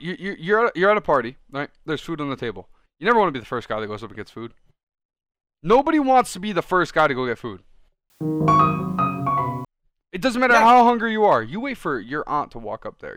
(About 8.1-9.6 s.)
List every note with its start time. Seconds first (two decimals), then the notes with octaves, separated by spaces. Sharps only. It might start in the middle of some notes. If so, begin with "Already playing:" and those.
8.21 D#3
8.40 G#1
8.48 C#6
8.59 F#3 D#6
8.79 F#3
8.99 C#3 D#6
9.18 C#3
9.26 C#6
9.38 B2 B5